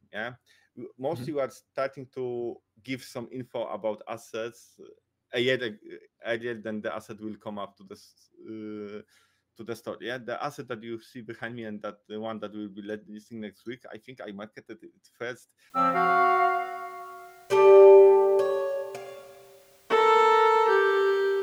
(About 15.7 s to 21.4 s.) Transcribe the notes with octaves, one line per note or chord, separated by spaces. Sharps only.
C#3 F3 C4 E6
F#4 F5
G3 G4 A4 A5
C#5
F5
A4 A#4
G4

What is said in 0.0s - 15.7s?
Yeah, mostly mm-hmm. we are starting to give some info about assets uh, earlier, earlier than the asset will come up to this. Uh, to the store. Yeah, the asset that you see behind me and that the one that will be listing next week, I think I marketed it first